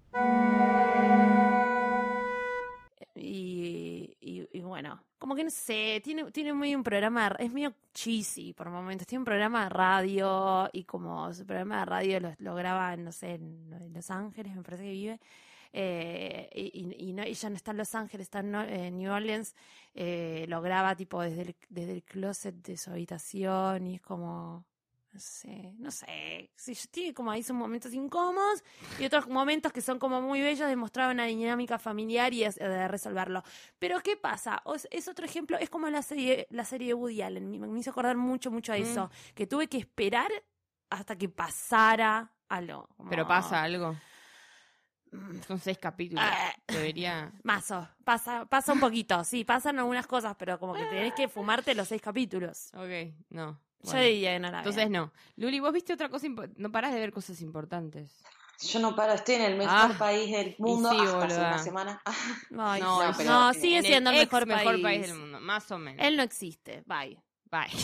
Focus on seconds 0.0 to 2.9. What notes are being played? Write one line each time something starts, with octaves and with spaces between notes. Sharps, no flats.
G#3 A#3 B4 F#5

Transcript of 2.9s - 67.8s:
y, y, y bueno, como que no sé, tiene, tiene muy un programa, es medio cheesy por momentos. Tiene un programa de radio y como su programa de radio lo, lo graba, no sé, en, Los Ángeles, me parece que vive. Eh, y, y- no, ella no está en Los Ángeles, está en New Orleans. Eh, lo graba tipo desde el, desde el closet de su habitación y es como, no sé, no sé. Tiene como ahí sus momentos incómodos y otros momentos que son como muy bellos de mostrar una dinámica familiar y es- de resolverlo. Pero ¿qué pasa? O Es, es otro ejemplo, es como la serie, la serie de Woody Allen. Me, me hizo acordar mucho, mucho a eso. Que tuve que esperar hasta que pasara algo. Como- Pero pasa algo. Son seis capítulos. Ah. Debería. Mazo, pasa, pasa un poquito, sí, pasan algunas cosas, pero como que tenés que fumarte los seis capítulos. Ok, no. Yo diría no la Entonces no. Luli, vos viste otra cosa impo- No parás de ver cosas importantes. Yo no paro, estoy en el mejor Ah, país del mundo sí, hasta hace boluda. una semana. Ay, No, no, no, pero- no, sigue En siendo el ex mejor, país. país del mundo, más o menos. Él no existe, bye. Bye.